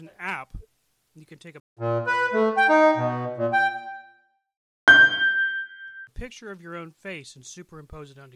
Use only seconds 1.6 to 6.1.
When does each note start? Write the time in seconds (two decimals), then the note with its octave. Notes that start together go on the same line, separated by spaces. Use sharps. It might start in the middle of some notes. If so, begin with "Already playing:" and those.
1.79 A#2
2.07 B4
2.33 A3
2.57 G5
2.69 D#4
2.96 B2
3.37 A#2
3.53 G5
4.88 G6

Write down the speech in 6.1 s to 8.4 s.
picture of your own face and superimpose it onto